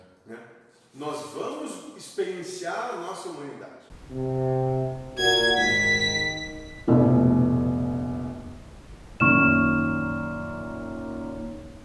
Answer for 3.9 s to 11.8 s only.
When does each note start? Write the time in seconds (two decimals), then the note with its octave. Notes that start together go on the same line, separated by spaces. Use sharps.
4.11 C3
5.18 A#2 F#4 G#6
5.57 G#2 D#3 B6
6.87 F1 A#1 B2 A3 E4
9.20 F#2 A#2 D#3 C#6 F6 E7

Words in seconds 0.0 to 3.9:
né? nós vamos experienciar a nossa humanidade.